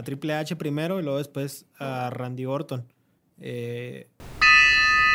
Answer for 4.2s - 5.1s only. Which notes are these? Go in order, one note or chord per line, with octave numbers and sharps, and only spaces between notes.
D#6 A6 B6 D#7 E7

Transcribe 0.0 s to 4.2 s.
Triple H primero y luego después a Randy Orton. Eh,